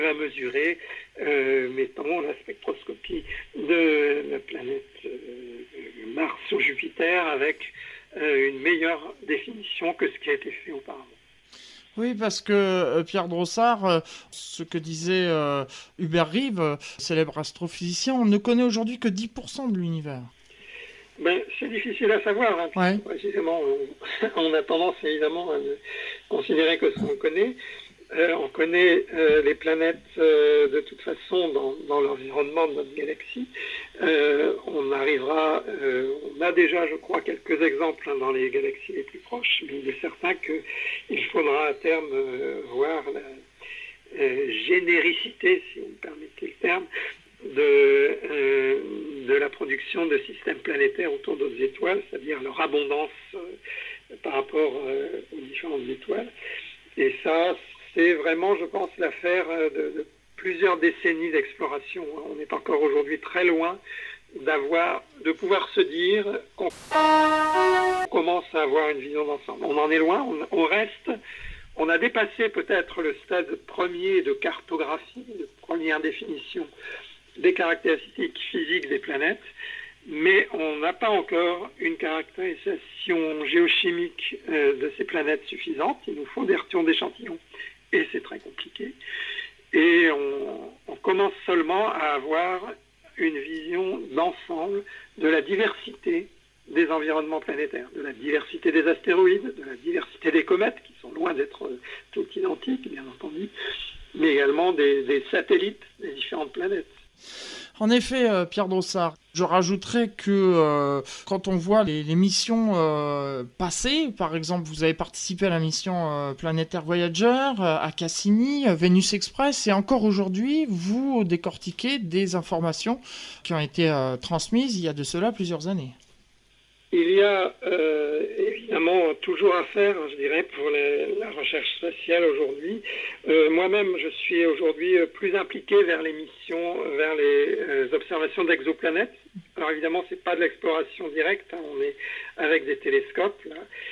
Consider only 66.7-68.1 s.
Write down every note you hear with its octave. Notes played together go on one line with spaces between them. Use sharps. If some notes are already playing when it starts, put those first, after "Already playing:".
D#4
F#4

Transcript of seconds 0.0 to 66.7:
va mesurer, euh, mettons, la spectroscopie de la planète euh, Mars ou Jupiter avec euh, une meilleure définition que ce qui a été fait auparavant. Oui, parce que euh, Pierre Drossard, euh, ce que disait Hubert Reeve, célèbre astrophysicien, on ne connaît aujourd'hui que 10% de l'univers. Ben, c'est difficile à savoir, hein, ouais. précisément. On, on, a tendance évidemment à considérer que ce qu'on connaît. Euh, on connaît euh, les planètes euh, de toute façon dans, l'environnement de notre galaxie. On arrivera, on a déjà, je crois, quelques exemples hein, dans les galaxies les plus proches, mais il est certain qu'il faudra à terme voir la généricité, si vous me permettez le terme, de, de la production de systèmes planétaires autour d'autres étoiles, c'est-à-dire leur abondance par rapport aux différentes étoiles. Et ça, c'est vraiment, je pense, l'affaire de, de, plusieurs décennies d'exploration. On est encore aujourd'hui très loin de pouvoir se dire qu'on